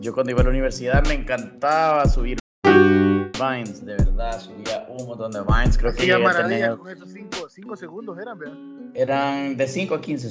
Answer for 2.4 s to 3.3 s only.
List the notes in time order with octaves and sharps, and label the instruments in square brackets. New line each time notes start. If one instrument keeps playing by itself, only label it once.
[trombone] G2 [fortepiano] F#4 G4